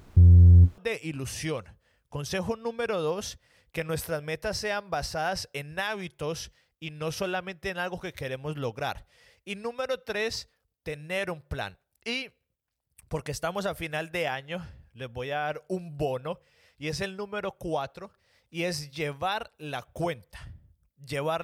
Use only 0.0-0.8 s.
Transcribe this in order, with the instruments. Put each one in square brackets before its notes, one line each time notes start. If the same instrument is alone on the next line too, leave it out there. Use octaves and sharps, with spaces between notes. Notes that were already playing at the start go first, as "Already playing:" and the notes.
[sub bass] F2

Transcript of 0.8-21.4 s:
de ilusión. Consejo número dos, que nuestras metas sean basadas en hábitos y no solamente en algo que queremos lograr. Y número tres, tener un plan. Y porque estamos a final de año, les voy a dar un bono y es el número 4 y es llevar la cuenta. Llevar